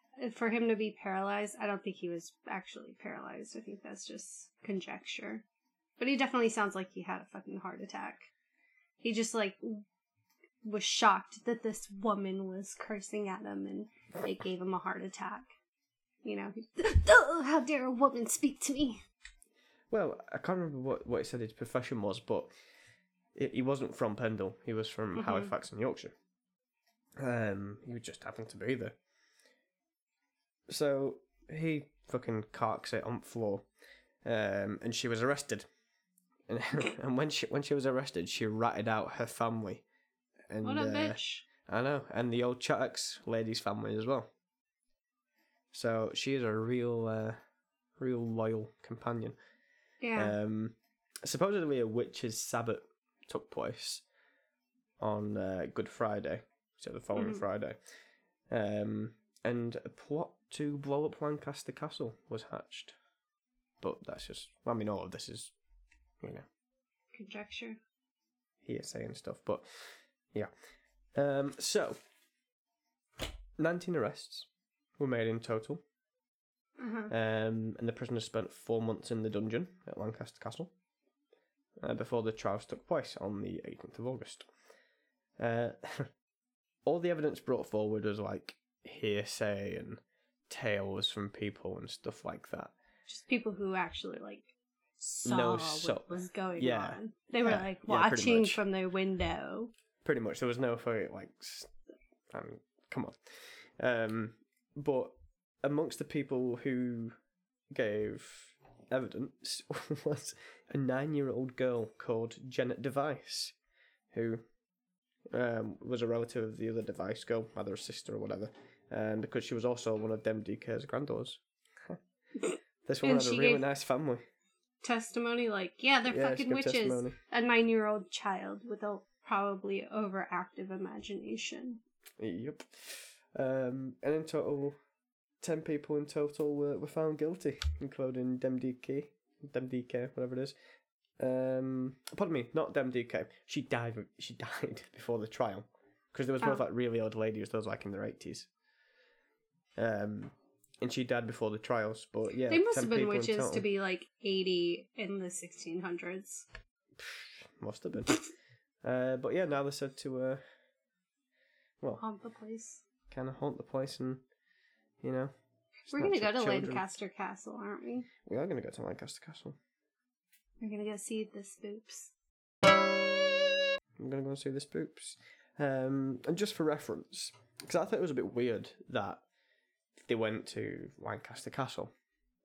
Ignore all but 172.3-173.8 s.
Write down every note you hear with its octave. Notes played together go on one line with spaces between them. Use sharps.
G3 E4 C#5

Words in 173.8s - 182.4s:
I'm going to go and see the spoops. Um, and just for reference, because I thought it was a bit weird that they went to Lancaster Castle.